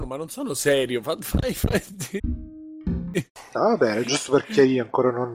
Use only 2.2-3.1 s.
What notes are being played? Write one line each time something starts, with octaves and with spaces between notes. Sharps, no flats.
D#4
F3